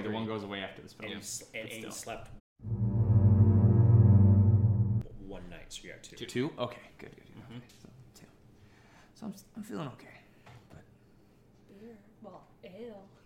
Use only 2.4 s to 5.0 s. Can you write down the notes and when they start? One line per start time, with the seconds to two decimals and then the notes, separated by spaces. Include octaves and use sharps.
2.64 A1 G2 A#2